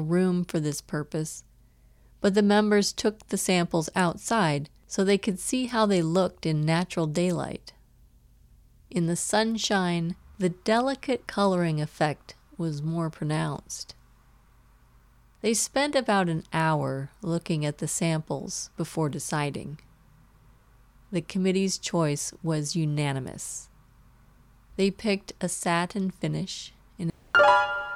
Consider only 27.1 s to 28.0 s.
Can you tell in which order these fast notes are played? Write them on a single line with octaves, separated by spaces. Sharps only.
F6 D5 G#5 B5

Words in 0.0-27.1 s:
room for this purpose, but the members took the samples outside so they could see how they looked in natural daylight. In the sunshine, the delicate coloring effect was more pronounced. They spent about an hour looking at the samples before deciding. The committee's choice was unanimous. They picked a satin finish in